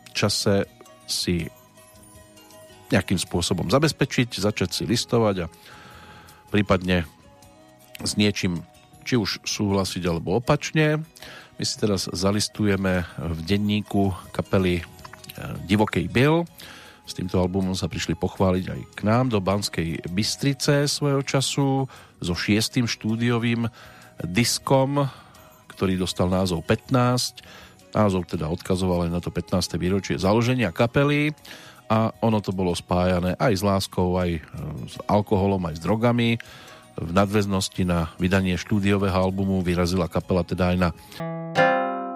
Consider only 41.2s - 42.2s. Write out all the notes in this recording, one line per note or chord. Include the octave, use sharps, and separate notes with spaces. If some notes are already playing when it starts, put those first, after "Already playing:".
Already playing: E3
G3 C4 F4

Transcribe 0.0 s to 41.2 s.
čase si nejakým spôsobom zabezpečiť, začať si listovať a prípadne s niečím či už súhlasiť alebo opačne. My si teraz zalistujeme v denníku kapely e, Divokej Bill. S týmto albumom sa prišli pochváliť aj k nám do Banskej Bystrice svojho času so šiestým štúdiovým diskom, ktorý dostal názov 15. Názov teda odkazoval aj na to 15. výročie založenia kapely a ono to bolo spájané aj s láskou, aj e, s alkoholom, aj s drogami v nadväznosti na vydanie štúdiového albumu vyrazila kapela teda aj na